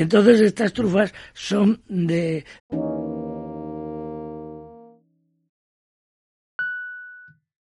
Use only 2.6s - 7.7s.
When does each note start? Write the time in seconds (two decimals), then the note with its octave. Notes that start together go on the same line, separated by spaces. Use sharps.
2.72 D#2 E3 A#3 C#4 D#4
6.59 F#6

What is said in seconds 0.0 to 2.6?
entonces estas trufas son de.